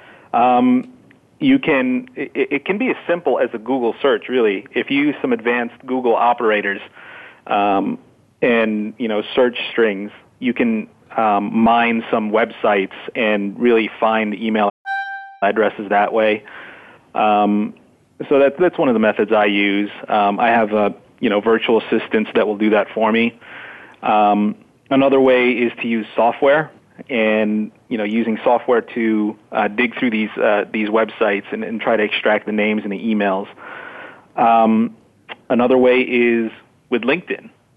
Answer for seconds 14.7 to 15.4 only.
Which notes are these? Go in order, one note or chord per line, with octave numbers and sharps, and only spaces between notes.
G5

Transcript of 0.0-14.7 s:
Um, you can it, it, can be as simple as a Google search really. If you use some advanced Google operators um, and you know search strings, you can um, mine some websites and really find email